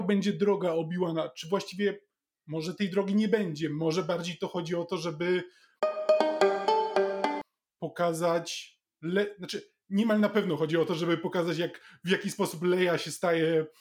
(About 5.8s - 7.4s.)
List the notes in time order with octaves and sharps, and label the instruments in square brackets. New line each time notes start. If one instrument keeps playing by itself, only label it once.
[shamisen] D#5
D#5
D#4
G3
A4
G3
D4